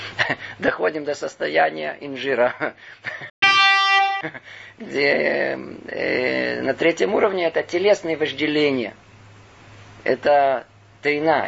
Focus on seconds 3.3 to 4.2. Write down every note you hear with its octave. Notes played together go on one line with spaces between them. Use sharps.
G4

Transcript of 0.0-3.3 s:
доходим до состояния инжира,